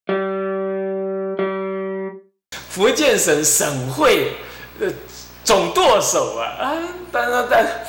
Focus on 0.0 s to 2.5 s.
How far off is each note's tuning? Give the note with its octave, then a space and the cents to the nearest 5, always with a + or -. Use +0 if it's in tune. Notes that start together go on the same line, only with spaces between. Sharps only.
G3 -30
G3 -35